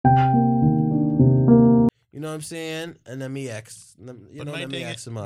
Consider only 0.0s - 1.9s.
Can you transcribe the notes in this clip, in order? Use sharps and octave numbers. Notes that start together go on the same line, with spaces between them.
C3 G5
A#3
D#3
D4
C3
A#3